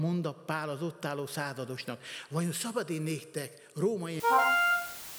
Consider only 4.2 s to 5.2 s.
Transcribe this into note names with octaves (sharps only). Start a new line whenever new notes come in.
A#4
C4
F5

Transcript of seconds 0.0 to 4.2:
mond a Pál az ott álló századosnak, vajon szabad én néktek, római